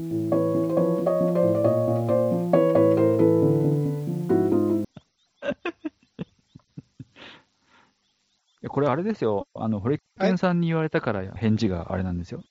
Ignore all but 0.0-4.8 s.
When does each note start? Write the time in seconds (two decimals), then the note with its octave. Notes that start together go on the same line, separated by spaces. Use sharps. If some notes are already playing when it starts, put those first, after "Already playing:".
Already playing: E3
0.11 A2
0.32 E3 B4 C#5
0.54 E3
0.69 C5
0.77 F3 B4 C#5
0.99 F3
1.06 C#5 D#5
1.20 F3
1.35 C5 D5
1.43 A2
1.55 D5
1.64 A#2 C#5 D#5
1.88 A#2
2.08 A#2 C5 D5
2.31 F3
2.53 E3 B4 C#5
2.75 A2 B4 C#5
2.97 A2 A#4 C5
3.19 E3 A4 B4
3.42 D3
3.64 D3
3.85 D3
4.07 F3
4.29 G#2 E4 F#4
4.52 G#2 D#4 F4
4.70 E4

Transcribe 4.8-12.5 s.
これあれですよ。あの、ホリケンさんに言われたから返事があれなんですよ。